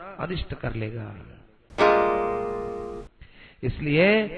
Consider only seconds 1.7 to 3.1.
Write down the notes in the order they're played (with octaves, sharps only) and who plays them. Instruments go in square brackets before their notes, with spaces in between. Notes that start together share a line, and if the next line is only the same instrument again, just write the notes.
[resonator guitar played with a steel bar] A#2 G3 G#3 F4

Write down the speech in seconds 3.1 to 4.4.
इसलिए